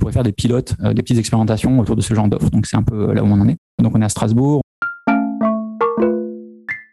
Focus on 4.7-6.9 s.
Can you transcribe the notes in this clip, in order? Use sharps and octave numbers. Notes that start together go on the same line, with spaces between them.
F6
A3 C#4 F5 A5 F6 D7
A3 E5 C#6
A#4 A5 C#6 D6
A3 F4 B4
A6 B6 C7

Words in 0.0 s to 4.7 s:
pourraient faire des pilotes, des petites expérimentations autour de ce genre d'offres. Donc c'est un peu là où on en est. Donc on est à Strasbourg,